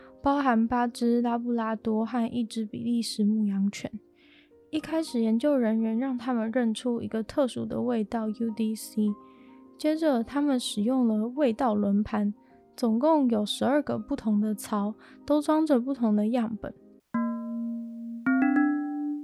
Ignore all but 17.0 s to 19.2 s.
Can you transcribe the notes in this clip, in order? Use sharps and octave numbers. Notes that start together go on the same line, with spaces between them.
A#3
C4
D4
D4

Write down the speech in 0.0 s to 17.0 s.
包含八只拉布拉多和一只比利时牧羊犬。一开始研究人员让他们认出一个特殊的味道 UDC。接着，他们使用了味道轮盘，总共有十二个不同的槽，都装着不同的样本。